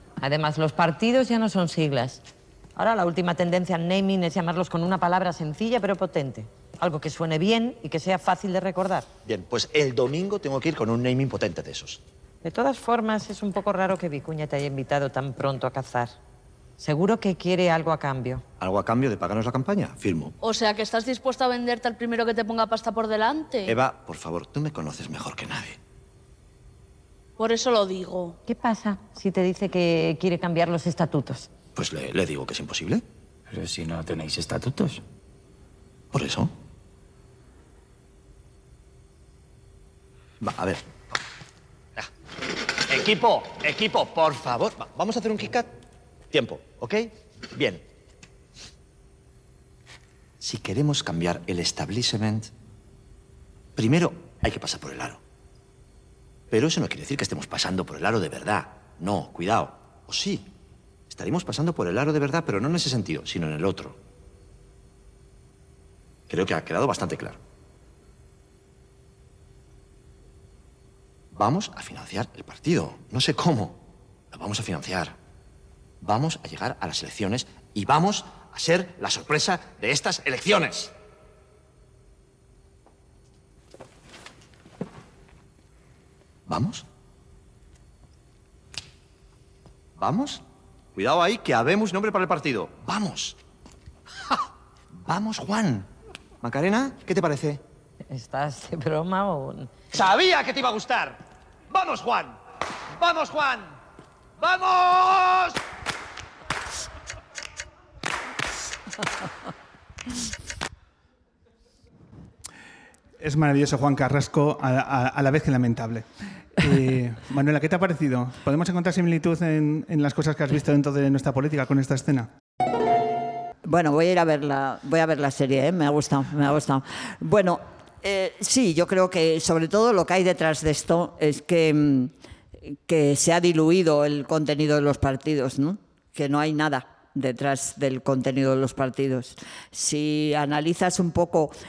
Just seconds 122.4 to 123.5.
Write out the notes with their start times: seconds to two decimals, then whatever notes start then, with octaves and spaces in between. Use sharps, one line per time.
122.60 F#5
122.67 E5
122.73 A#4
122.80 A4
122.87 F5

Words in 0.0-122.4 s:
Además, los partidos ya no son siglas. Ahora la última tendencia en naming es llamarlos con una palabra sencilla pero potente. Algo que suene bien y que sea fácil de recordar. Bien, pues el domingo tengo que ir con un naming potente de esos. De todas formas, es un poco raro que Vicuña te haya invitado tan pronto a cazar. Seguro que quiere algo a cambio. ¿Algo a cambio de pagarnos la campaña? Firmo. O sea, que estás dispuesta a venderte al primero que te ponga pasta por delante. Eva, por favor, tú me conoces mejor que nadie. Por eso lo digo. ¿Qué pasa si te dice que quiere cambiar los estatutos? Pues le, le digo que es imposible. Pero si no tenéis estatutos. Por eso. Va, a ver. Ah. Equipo, equipo, por favor. Va, vamos a hacer un kick Tiempo, ¿ok? Bien. Si queremos cambiar el establishment, primero hay que pasar por el aro. Pero eso no quiere decir que estemos pasando por el aro de verdad. No, cuidado. O sí. Estaremos pasando por el aro de verdad, pero no en ese sentido, sino en el otro. Creo que ha quedado bastante claro. Vamos a financiar el partido. No sé cómo. Lo vamos a financiar. Vamos a llegar a las elecciones y vamos a ser la sorpresa de estas elecciones. ¿Vamos? ¿Vamos? Cuidado ahí, que habemos nombre para el partido. ¡Vamos! ¡Vamos, Juan! Macarena, ¿qué te parece? ¿Estás de broma o...? ¡Sabía que te iba a gustar! ¡Vamos, Juan! ¡Vamos, Juan! ¡Vamos! Es maravilloso, Juan Carrasco, a, a- a la vez que lamentable. Eh, Manuela, ¿qué te ha parecido? ¿Podemos encontrar similitud en, en las cosas que has visto dentro de nuestra política con esta escena?